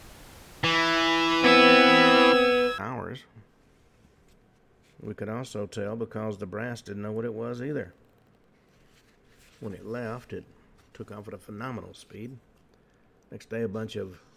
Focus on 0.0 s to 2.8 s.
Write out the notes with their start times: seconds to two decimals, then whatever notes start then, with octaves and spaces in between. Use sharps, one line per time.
0.64 E3
1.44 B3 C4 E6 G#6